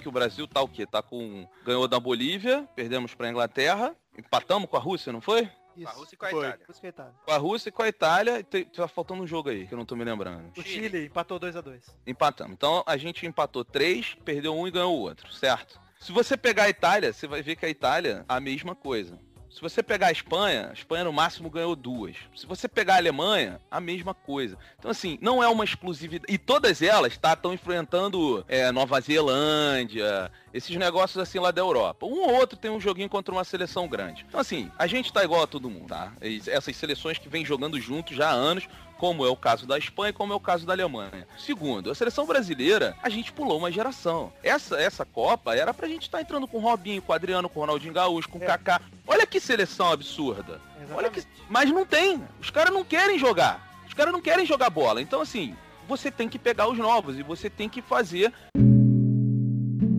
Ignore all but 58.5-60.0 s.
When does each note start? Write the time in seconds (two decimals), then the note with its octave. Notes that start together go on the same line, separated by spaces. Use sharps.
58.55 B2 G#3 C#4
59.80 F#3 A3